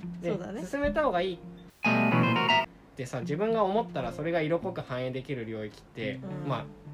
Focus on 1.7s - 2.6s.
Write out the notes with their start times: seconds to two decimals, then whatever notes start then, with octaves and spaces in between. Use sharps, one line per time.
1.85 B2 G3 A3 D#5 G#5
2.11 B2 E3 F#3 B3 C#4
2.23 A#2 C5
2.36 F#4 A#4
2.49 E5 A#5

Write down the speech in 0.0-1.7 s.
ん。でね。進めた方がいいっ